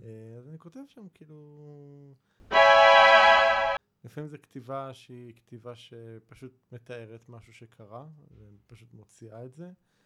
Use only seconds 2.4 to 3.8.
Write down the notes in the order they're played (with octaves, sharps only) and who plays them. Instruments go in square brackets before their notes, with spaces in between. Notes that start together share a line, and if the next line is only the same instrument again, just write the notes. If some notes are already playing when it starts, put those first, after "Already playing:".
[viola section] C#5 E5 G5 G#5 B5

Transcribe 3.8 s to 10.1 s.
לפעמים זו כתיבה שהיא כתיבה שפשוט מתארת משהו שקרה, ופשוט מוציאה את זה.